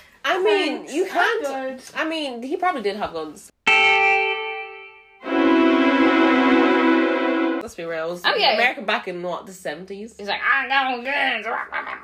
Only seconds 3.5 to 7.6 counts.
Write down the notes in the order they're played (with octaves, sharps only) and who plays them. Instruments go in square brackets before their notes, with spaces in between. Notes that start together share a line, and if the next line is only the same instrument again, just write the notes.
[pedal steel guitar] G4 A4
[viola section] C4 C#4 E4 F#4 B4 C5